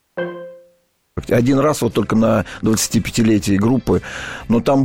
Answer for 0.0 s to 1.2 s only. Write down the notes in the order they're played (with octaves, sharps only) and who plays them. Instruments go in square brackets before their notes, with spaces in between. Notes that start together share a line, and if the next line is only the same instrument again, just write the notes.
[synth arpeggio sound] F3 C5 C6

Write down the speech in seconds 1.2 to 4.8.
Один раз вот только на 25-летие группы, но там